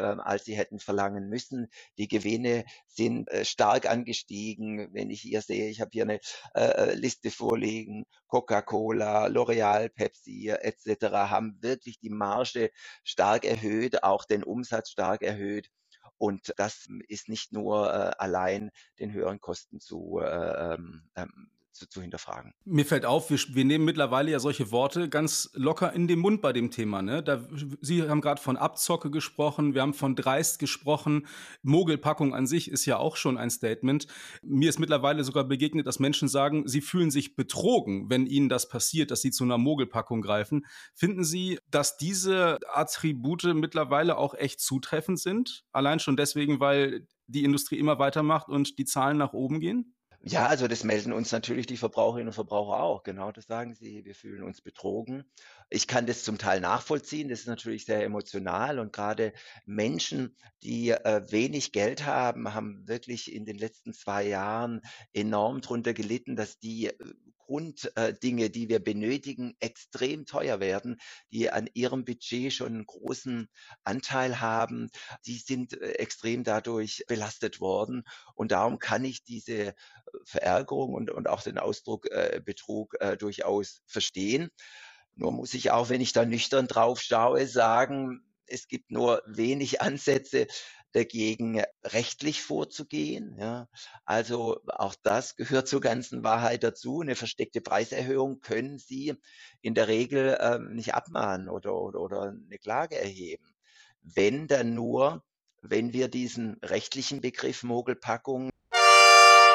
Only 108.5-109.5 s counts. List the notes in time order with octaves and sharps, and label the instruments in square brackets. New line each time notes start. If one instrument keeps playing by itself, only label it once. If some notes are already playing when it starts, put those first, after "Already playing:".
[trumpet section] G4 A#4 D5 F5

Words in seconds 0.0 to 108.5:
als sie hätten verlangen müssen. Die Gewinne sind äh, stark angestiegen. Wenn ich hier sehe, ich habe hier eine äh, äh Liste vorliegen, Coca-Cola, L'Oreal, Pepsi etc. haben wirklich die Marge stark erhöht, auch den Umsatz stark erhöht. Und das ist nicht nur äh, allein den höheren Kosten zu äh, ähm, ähm zu, zu hinterfragen. Mir fällt auf, wir, wir nehmen mittlerweile ja solche Worte ganz locker in den Mund bei dem Thema. Ne? Da, Sie haben gerade von Abzocke gesprochen, wir haben von Dreist gesprochen. Mogelpackung an sich ist ja auch schon ein Statement. Mir ist mittlerweile sogar begegnet, dass Menschen sagen, sie fühlen sich betrogen, wenn ihnen das passiert, dass sie zu einer Mogelpackung greifen. Finden Sie, dass diese Attribute mittlerweile auch echt zutreffend sind? Allein schon deswegen, weil die Industrie immer weitermacht und die Zahlen nach oben gehen? Ja, also das melden uns natürlich die Verbraucherinnen und Verbraucher auch. Genau, das sagen sie. Wir fühlen uns betrogen. Ich kann das zum Teil nachvollziehen. Das ist natürlich sehr emotional und gerade Menschen, die äh, wenig Geld haben, haben wirklich in den letzten zwei Jahren enorm drunter gelitten, dass die äh, Grunddinge, die wir benötigen, extrem teuer werden, die an ihrem Budget schon einen großen Anteil haben. Die sind äh, extrem dadurch belastet worden. Und darum kann ich diese Verärgerung und, und auch den Ausdruck äh, Betrug äh, durchaus verstehen. Nur muss ich auch, wenn ich da nüchtern drauf schaue, sagen, es gibt nur wenig Ansätze dagegen rechtlich vorzugehen. Ja. Also auch das gehört zur ganzen Wahrheit dazu. Eine versteckte Preiserhöhung können Sie in der Regel ähm, nicht abmahnen oder, oder, oder eine Klage erheben. Wenn dann nur wenn wir diesen rechtlichen Begriff Mogelpackung